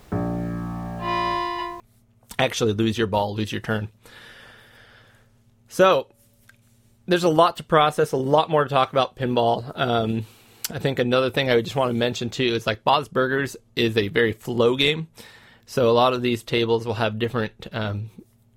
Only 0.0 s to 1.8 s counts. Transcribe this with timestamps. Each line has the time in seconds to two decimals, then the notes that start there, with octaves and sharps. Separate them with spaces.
0.12 A#1
1.01 F4 B5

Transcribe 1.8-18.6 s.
actually lose your ball, lose your turn. So there's a lot to process, a lot more to talk about pinball. Um, I think another thing I would just want to mention too is like Bob's Burgers is a very flow game. So a lot of these tables will have different um,